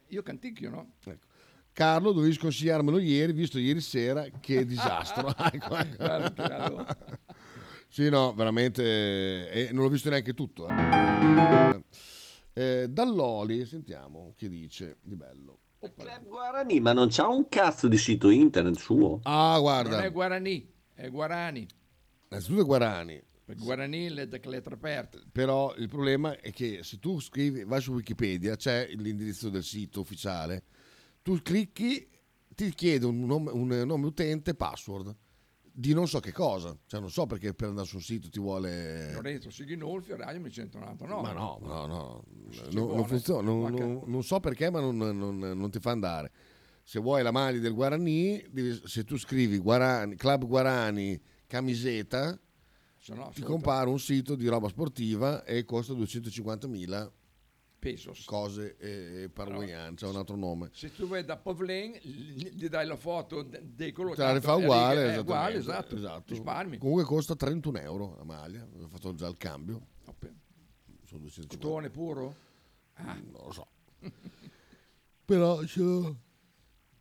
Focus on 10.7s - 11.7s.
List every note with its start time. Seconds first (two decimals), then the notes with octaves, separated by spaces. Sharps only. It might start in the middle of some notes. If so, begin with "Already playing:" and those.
Already playing: F1
10.78 E2
10.92 G#2 G5
11.08 G#2
11.22 D#3
11.36 E3 G#5
11.52 C3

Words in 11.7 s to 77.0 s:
Eh. Eh, Dall'Oli, sentiamo che dice di bello. Guarani, ma non c'ha un cazzo di sito internet suo? Ah, guarda. Non è Guarani, è Guarani. Innanzitutto è Guarani. Per Guarani le le lettere aperte. Però il problema è che se tu scrivi, vai su Wikipedia, c'è l'indirizzo del sito ufficiale, tu clicchi, ti chiede un nome, un nome utente, password di non so che cosa, cioè non so perché per andare sul sito ti vuole... Lorenzo Sighinolfi, Radio 1199. Ma no, no, no, non, non funziona, non, non- non so perché, ma non, non- non ti fa andare. Se vuoi la maglia del Guarani, devi- se tu scrivi Guarani, Club Guarani camiseta, Se no, ti compare un sito di roba sportiva e costa 250.000 Pesos. cose e, e Paraguayan, c'è un altro nome. Se tu vai da Povlen, gli dai la foto de- dei colori. Te la rifà uguale, eh, esattamente, uguale, esatto. esatto. Risparmi. Comunque costa 31 euro la maglia, ho fatto già il cambio. Sono 250. Cotone puro? Ah. Non lo so. Però io